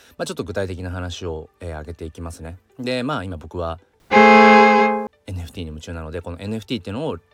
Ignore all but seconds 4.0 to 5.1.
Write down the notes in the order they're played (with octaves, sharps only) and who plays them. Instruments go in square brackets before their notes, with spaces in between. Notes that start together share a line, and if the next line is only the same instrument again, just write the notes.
[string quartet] A3 G#4 C5 G#5